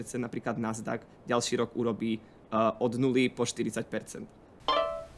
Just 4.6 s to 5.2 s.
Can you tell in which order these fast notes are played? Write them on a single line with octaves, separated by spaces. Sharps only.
C6 D5 E5